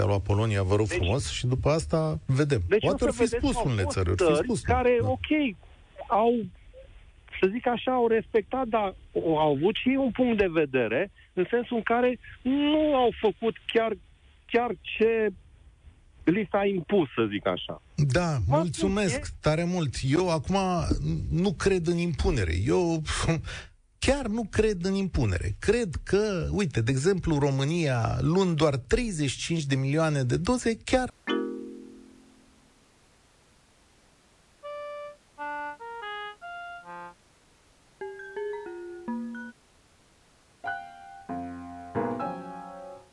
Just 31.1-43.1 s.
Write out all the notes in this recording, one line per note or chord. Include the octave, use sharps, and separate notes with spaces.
A3 C4 D#4 F4 G4 A#4
D5
D4
A#4
G#4
F5
F3
G4
G6
G#4
A#5
F4
A#3
F#6
F5 G5 F#6
F2
B1 G#2 A#3 G#4 A#4 B4
F3 F#3 C#4 G5 G#5 E6